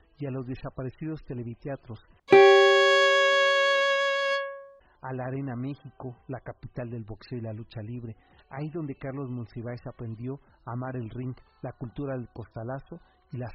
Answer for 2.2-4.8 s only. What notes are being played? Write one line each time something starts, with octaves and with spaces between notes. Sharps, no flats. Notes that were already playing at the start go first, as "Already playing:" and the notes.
G4 C#5